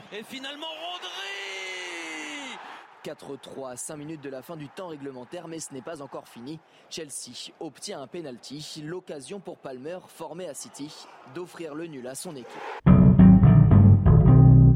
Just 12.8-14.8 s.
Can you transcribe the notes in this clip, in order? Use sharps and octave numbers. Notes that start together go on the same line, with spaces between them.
F1 B1 F#2 C#3
G#1 F#3 C4
A#1 D3 D#3
F#1 G2 G3 A3
D#1 G#1
B1 D#3 C4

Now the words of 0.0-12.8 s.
et finalement Rodri 4-3 à 5 minutes de la fin du temps réglementaire, mais ce n'est pas encore fini. Chelsea obtient un penalty, l'occasion pour Palmer, formé à City, d'offrir le nul à son équipe.